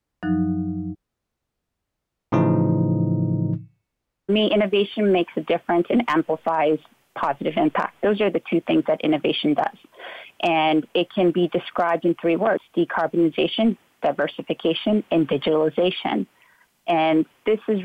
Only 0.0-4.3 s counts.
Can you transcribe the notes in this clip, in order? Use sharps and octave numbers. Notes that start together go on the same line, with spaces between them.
F#2 F3 F#3 D#4 F#6
A2 C#3 E3 F3 D#4